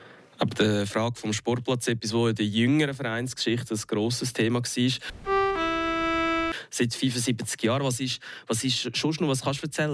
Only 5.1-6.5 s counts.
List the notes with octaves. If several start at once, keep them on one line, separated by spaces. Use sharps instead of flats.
G4
E4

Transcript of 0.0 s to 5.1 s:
Aber die Frage vom Sportplatz, etwas, wo in der jüngeren Vereinsgeschichte ein grosses Thema war,